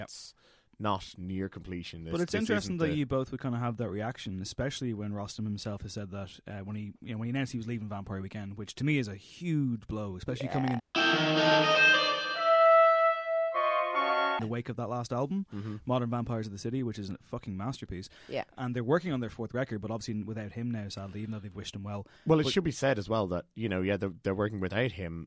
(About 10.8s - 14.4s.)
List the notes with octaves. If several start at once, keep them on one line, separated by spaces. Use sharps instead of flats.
E4 G5
D#3
D#4 A4
D#5
C5
D5
E5
F4 C5 D#5 C6 C#6
C#4 F#4 D#5 F5 A5 C#6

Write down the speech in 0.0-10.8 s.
it's not near completion. This, But it's this interesting that the- you both would kind of have that reaction, especially when Rostam himself has said that uh, when he you know when he announced he was leaving Vampire Weekend, which to me is a huge blow, especially coming in